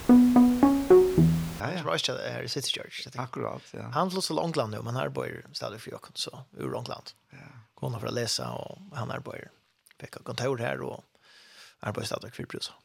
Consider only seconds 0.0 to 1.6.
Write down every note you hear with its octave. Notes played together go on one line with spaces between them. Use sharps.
B3
B3
C#4
F#3
E2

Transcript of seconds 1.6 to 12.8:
Han tror röstade här i City Church. Akkurat, ja. Han flyttade til Ångland nu, men här bor stadig for Jakob, så ur Ångland. Ja hon har att läsa och han arbetar vecka kontor här och arbetsstad och kvittbrus.